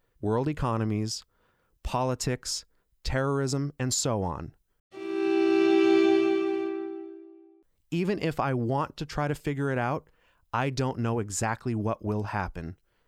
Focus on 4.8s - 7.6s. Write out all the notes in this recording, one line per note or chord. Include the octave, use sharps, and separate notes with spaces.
E4 G4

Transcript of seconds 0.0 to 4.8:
world economies, politics, terrorism, and so on.